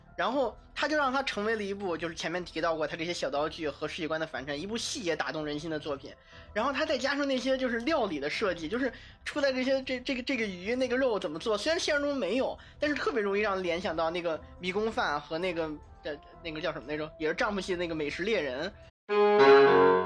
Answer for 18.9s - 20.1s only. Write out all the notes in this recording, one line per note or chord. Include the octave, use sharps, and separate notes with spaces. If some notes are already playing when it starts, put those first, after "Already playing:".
G#3
C#3
F#2